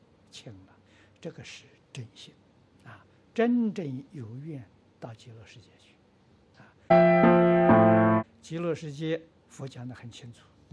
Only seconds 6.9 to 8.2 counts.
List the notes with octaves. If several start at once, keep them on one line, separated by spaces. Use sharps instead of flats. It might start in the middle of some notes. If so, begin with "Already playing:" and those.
Already playing: F3 E5 G5
F3
A2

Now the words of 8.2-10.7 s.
极乐世界佛讲的很清楚，